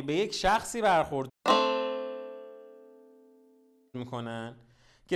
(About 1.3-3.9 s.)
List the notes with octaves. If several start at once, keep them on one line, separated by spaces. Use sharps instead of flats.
A3 C4 D4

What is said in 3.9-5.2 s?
می‌کنن که